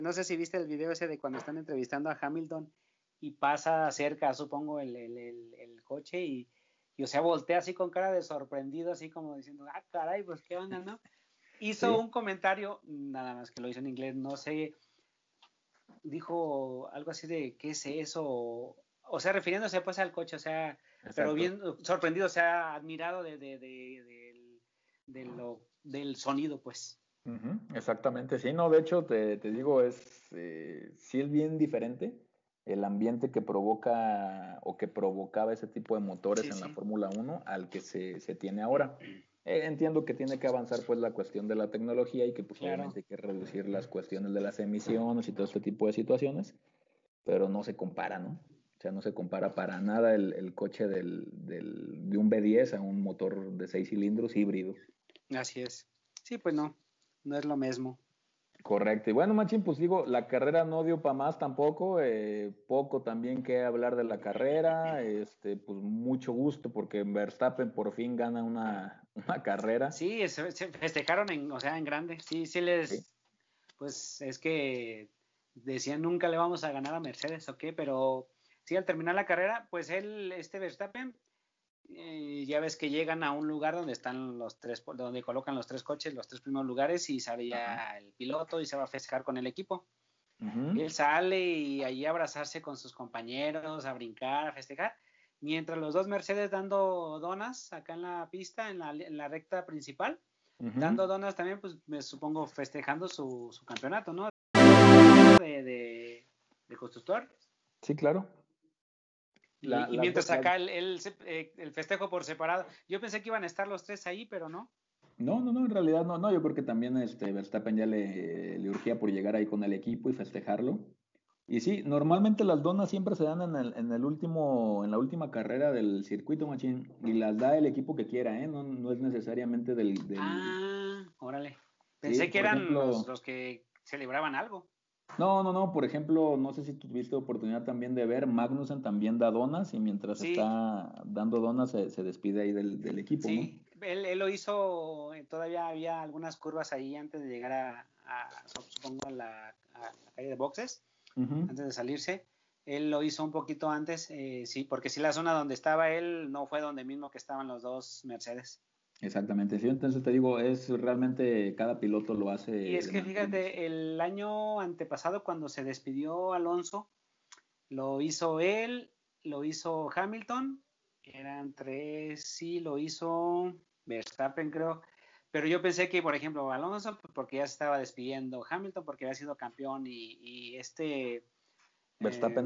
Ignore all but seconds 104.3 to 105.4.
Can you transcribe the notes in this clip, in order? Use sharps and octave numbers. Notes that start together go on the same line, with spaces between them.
A2 G3 C4 E4 G4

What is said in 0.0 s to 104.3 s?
no sé si viste el video ese de cuando están entrevistando a Hamilton y pasa cerca, supongo, el, el, el, coche y, y, o sea, voltea así con cara de sorprendido, así como diciendo, ah, caray, pues qué onda, ¿no? Hizo un comentario, nada más que lo hizo en inglés, no sé, dijo algo así de, ¿qué es eso? O sea, refiriéndose pues al coche, o sea, pero bien sorprendido, o sea, admirado de, de, de, de lo, del sonido, pues exactamente, sí, no, de hecho, te, digo, es, eh, sí es bien diferente el ambiente que provoca o que provocaba ese tipo de motores en la Fórmula 1 al que se, tiene ahora. Eh, entiendo que tiene que avanzar pues la cuestión de la tecnología y que pues obviamente hay que reducir las cuestiones de las emisiones y todo este tipo de situaciones, pero no se compara, ¿no? O sea, no se compara para nada el, coche del, del, de un B10 a un motor de seis cilindros híbrido. Así es. Sí, pues no, no es lo mismo. Correcto. Y bueno, Machín, pues digo, la carrera no dio para más tampoco. Eh, poco también que hablar de la carrera. Este, pues mucho gusto porque Verstappen por fin gana una, carrera. Sí, se, festejaron en, o sea, en grande. Sí, sí les, pues es que decían nunca le vamos a ganar a Mercedes, ¿ok? Pero sí, al terminar la carrera, pues él, este Verstappen, eh, ya ves que llegan a un lugar donde están los tres, donde colocan los tres coches, los tres primeros lugares y sale ya el piloto y se va a festejar con el equipo. él sale y allí a abrazarse con sus compañeros, a brincar, a festejar, mientras los dos Mercedes dando donas acá en la pista, en la, recta principal, dando donas también, pues me supongo festejando su, campeonato, ¿no?